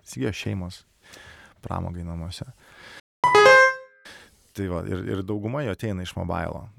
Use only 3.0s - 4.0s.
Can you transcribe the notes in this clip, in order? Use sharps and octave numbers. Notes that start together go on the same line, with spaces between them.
B5
G#4
C5